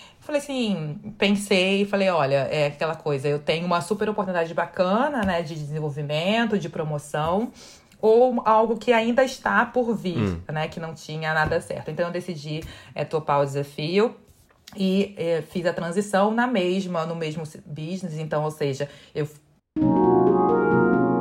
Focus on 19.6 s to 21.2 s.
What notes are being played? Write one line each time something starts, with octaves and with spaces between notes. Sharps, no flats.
D#4
C3 F#3 A#3 C#4
F#4
F4
G#4
A#4
C3 F#3 A#3 F4
C#4